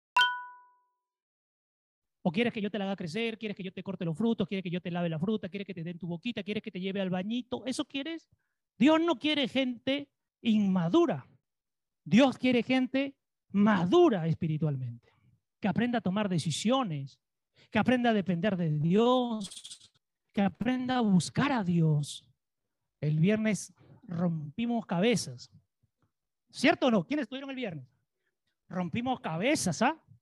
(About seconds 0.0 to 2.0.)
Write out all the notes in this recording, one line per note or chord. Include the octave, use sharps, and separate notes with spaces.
B5 F#6 G7